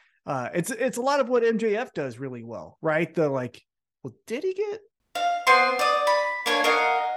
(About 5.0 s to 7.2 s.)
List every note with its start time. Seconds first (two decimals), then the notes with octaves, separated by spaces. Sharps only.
5.15 F5
5.47 B3 C4 C6
5.79 D5 D#6
6.07 B5
6.46 A#3 D4 C#5 G#5
6.64 A#4 D#5 F5 F#5